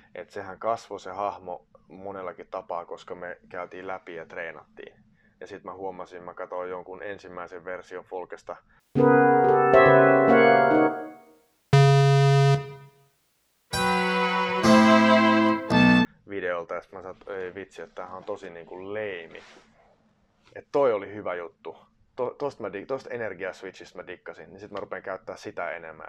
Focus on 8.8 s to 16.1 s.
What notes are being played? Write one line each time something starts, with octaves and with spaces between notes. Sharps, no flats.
C#3 B3 C#4 G#4 A#4 B4
G4 A4
G4 C5 C#5 E5
C#3 C#4 B4
A#3 C#4 C#5 F5 F#5
D#4 C#5
C#3
F#3 B4 G5
A2 C4 E4 C5
B1 A3 A5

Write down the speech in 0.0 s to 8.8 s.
Et sehän kasvoi se hahmo monellakin tapaa, koska me käytiin läpi ja treenattiin. Ja sitten mä huomasin, mä katsoin jonkun ensimmäisen version Folkesta